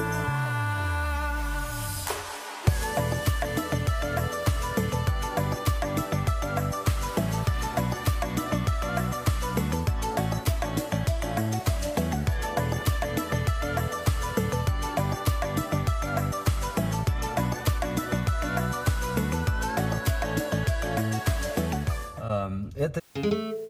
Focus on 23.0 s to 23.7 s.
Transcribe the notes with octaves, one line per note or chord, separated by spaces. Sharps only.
C#3
G#3
A3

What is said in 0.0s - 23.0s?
Это